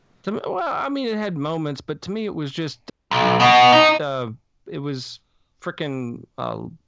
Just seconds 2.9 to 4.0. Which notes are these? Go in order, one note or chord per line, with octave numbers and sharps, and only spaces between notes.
B1
B2
D#4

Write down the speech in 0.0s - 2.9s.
To me, well, I mean, it had moments, but to me, it was just.